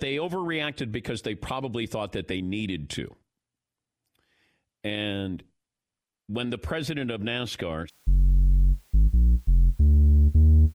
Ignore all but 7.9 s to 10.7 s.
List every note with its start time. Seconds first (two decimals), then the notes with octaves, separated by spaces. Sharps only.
8.07 F#1
8.93 G#1
9.13 A#1
9.47 F1
9.79 D2
10.35 D#2